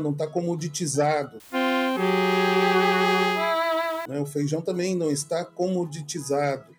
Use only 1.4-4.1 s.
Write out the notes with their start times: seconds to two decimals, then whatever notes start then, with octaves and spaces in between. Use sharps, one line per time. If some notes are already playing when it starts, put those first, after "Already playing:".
1.53 C4 F4
1.97 F#3 G4 G#4
3.37 E4